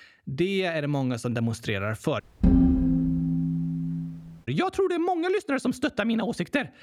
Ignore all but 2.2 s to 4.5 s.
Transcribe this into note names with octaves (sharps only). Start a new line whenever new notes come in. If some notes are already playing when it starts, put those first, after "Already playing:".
E3 C4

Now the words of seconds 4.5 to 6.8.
Jag tror det är många lyssnare som stöttar mina åsikter.